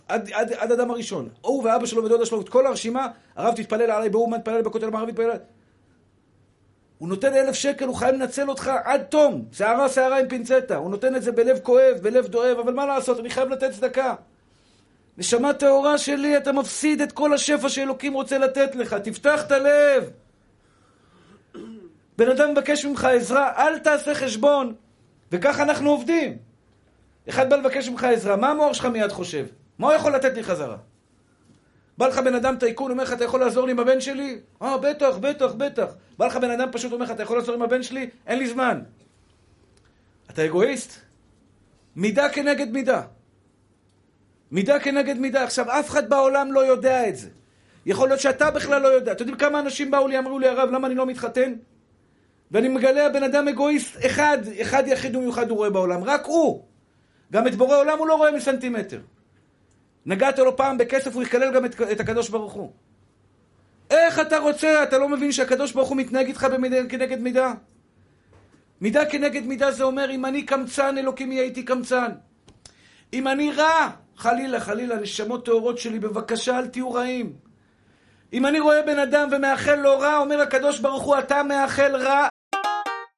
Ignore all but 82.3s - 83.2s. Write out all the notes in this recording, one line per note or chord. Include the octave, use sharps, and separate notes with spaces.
G4
F4 G#4
G4 A#4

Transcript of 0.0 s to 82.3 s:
עד, עד, עד אדם הראשון. הוא ואבא שלו ודודה שלו, את כל הרשימה, הרב תתפלל עליי באומן, תתפלל בכותל המערבי, תתפלל... הוא נותן אלף שקל, הוא חייב לנצל אותך עד תום. שערה שערה עם פינצטה. הוא נותן את זה בלב כואב, בלב דואב, אבל מה לעשות, אני חייב לתת צדקה. נשמה טהורה שלי, אתה מפסיד את כל השפע שאלוקים רוצה לתת לך. תפתח את הלב. בן אדם מבקש ממך עזרה, אל תעשה חשבון. וככה אנחנו עובדים. אחד בא לבקש ממך עזרה, מה המוח שלך מיד חושב? מה הוא יכול לתת לי חזרה? בא לך בן אדם טייקון, אומר לך, אתה יכול לעזור לי עם הבן שלי? אה, בטח, בטח, בטח. בא לך בן אדם פשוט, אומר לך, אתה יכול לעזור עם הבן שלי? אין לי זמן. אתה אגואיסט? מידה כנגד מידה. מידה כנגד מידה. עכשיו, אף אחד בעולם לא יודע את זה. יכול להיות שאתה בכלל לא יודע. אתם יודעים כמה אנשים באו לי, אמרו לי, הרב, למה אני לא מתחתן? ואני מגלה, הבן אדם אגואיסט אחד, אחד יחיד ומיוחד הוא רואה בעולם, רק הוא. גם את בורא עולם הוא לא רואה מסנטימטר. נגעת לו פעם בכסף, הוא יקלל גם את, את הקדוש ברוך הוא. איך אתה רוצה, אתה לא מבין שהקדוש ברוך הוא מתנהג איתך במידה כנגד מידה? מידה כנגד מידה זה אומר, אם אני קמצן, אלוקים יהיה איתי קמצן. אם אני רע, חלילה, חלילה, נשמות טהורות שלי, בבקשה אל תהיו רעים. אם אני רואה בן אדם ומאחל לו רע, אומר הקדוש ברוך הוא, אתה מאחל רע,